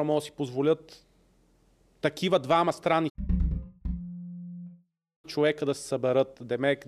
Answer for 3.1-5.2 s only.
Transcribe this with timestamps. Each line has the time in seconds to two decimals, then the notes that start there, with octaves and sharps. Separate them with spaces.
3.18 G3
3.29 F3
3.40 D#3
3.51 F3
3.85 F3